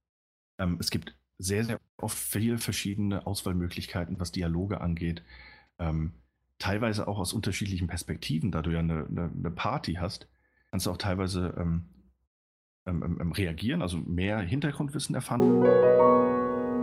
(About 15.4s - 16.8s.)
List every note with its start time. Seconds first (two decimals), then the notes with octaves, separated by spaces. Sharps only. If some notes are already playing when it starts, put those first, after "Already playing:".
Already playing: B2 F#3 G#4
15.48 A#4
15.61 B4
15.65 A#4 C#5
15.82 B4 D#5
15.99 A#5 C#6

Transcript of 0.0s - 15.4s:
ähm, es gibt sehr, sehr oft viele verschiedene Auswahlmöglichkeiten, was Dialoge angeht. Ähm, teilweise auch aus unterschiedlichen Perspektiven, da du ja eine, eine, eine Party hast, kannst du auch teilweise ähm, ähm, ähm, ähm, reagieren, also mehr Hintergrundwissen erfahren.